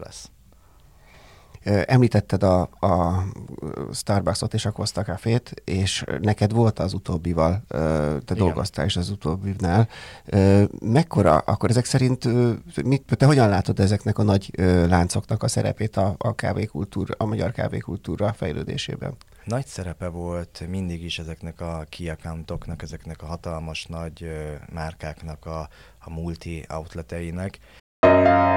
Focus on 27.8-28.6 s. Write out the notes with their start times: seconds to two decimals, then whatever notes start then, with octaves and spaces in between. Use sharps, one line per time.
28.03 F#2 D#5
28.26 F5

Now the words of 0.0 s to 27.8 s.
lesz. Említetted a, a Starbucksot és a Costa Cafét, és neked volt az utóbbival, te Igen. dolgoztál is az utóbbinál. Mekkora, akkor ezek szerint, mit, te hogyan látod ezeknek a nagy láncoknak a szerepét a, a kávékultúra, a magyar kávékultúra fejlődésében? Nagy szerepe volt mindig is ezeknek a key accountoknak, ezeknek a hatalmas nagy márkáknak a, a multi outleteinek,